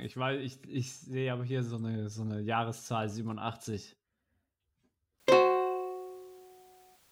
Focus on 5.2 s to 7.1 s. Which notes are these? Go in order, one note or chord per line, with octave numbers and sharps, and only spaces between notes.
F#4 C5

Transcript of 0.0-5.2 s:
Ich weiß, ich, ich sehe aber hier so eine, so eine Jahreszahl 87.